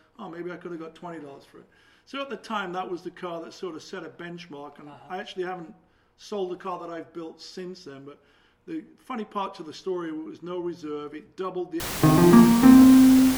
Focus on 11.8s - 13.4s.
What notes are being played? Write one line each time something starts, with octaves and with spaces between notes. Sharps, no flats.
C2 C3 D#3
F3
A#3
D#2 C4